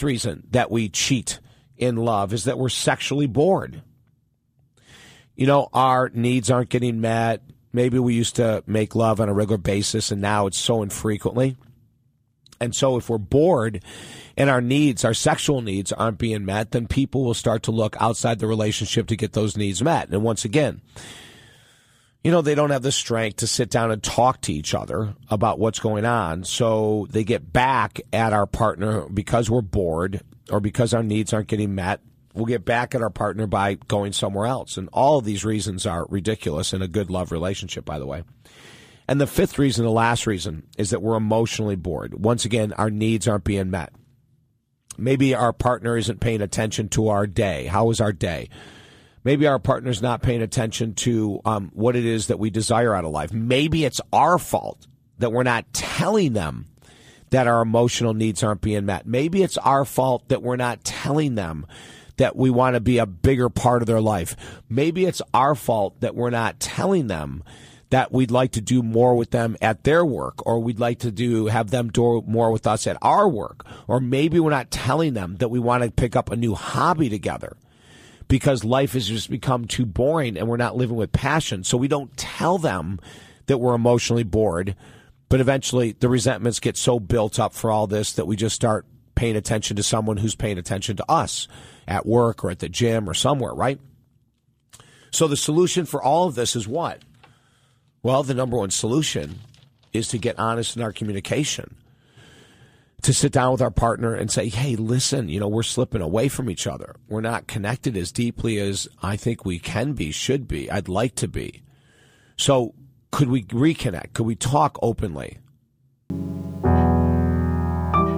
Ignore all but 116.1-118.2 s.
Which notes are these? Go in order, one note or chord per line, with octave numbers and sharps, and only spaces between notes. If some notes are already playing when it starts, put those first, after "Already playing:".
Already playing: F#2 C#3 E3 G3
E2 B2 F#3
E3 G3 D6